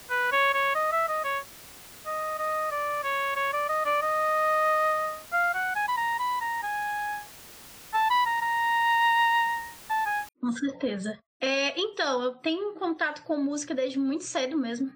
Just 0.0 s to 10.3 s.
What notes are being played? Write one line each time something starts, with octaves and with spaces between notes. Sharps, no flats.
B4
C#5
C#5
D#5
E5
D#5
C#5
D#5
D#5
D5
C#5
C#5
D5
D#5
D5
D#5
F5
F#5
G#5
B5
A#5
B5
A#5
G#5
A5
B5
A#5
A#5
A5
G#5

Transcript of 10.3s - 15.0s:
Com certeza. É, então, eu tenho contato com música desde muito cedo mesmo.